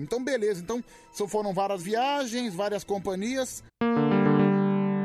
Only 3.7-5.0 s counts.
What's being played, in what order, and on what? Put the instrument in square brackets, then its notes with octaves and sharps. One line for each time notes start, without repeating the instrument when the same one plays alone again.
[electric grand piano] A#3
D3
G3
D3
G3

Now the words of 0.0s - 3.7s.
Então, beleza. Então, foram várias viagens, várias companhias.